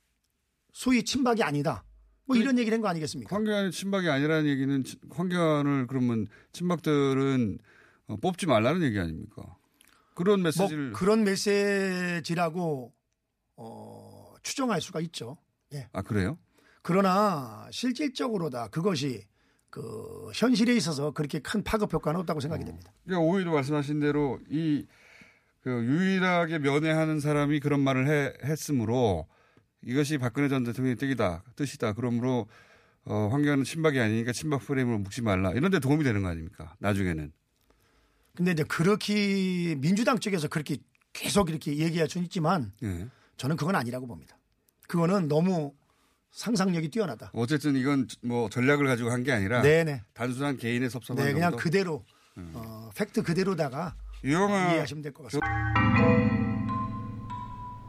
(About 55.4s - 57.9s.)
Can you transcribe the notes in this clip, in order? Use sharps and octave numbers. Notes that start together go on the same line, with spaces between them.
D#2 A2 G#6 A#6
G2 C3 G3 A3 B3 D4
G3 G#3 C4 A#4 B4 E5
C6
B5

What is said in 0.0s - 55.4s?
소위 친박이 아니다. 뭐 이런 얘기를 한 거 아니겠습니까? 황교안이 친박이 아니라는 얘기는 치- 황교안을 그러면 친박들은 어, 뽑지 말라는 얘기 아닙니까? 그런 뭐 메시지를 그런 메시지라고 어, 추정할 수가 있죠. 예. 아 그래요? 그러나 실질적으로 다 그것이 그 현실에 있어서 그렇게 큰 파급 효과는 없다고 생각이 됩니다. 그러니까 오히려 말씀하신 대로 이 그 유일하게 면회하는 사람이 그런 말을 해, 했으므로 이것이 박근혜 전 대통령의 뜻이다, 뜻이다. 그러므로 어, 황교안은 친박이 아니니까 친박 프레임으로 묵지 말라. 이런 데 도움이 되는 거 아닙니까? 나중에는. 근데 이제 그렇게 민주당 쪽에서 그렇게 계속 이렇게 얘기할 수는 있지만 예. 저는 그건 아니라고 봅니다. 그거는 너무 상상력이 뛰어나다. 어쨌든 이건 뭐 전략을 가지고 한 게 아니라 네네. 단순한 개인의 섭섭한 네, 그냥 정도? 그대로 어, 팩트 그대로다가 이해하시면 될 것 같습니다.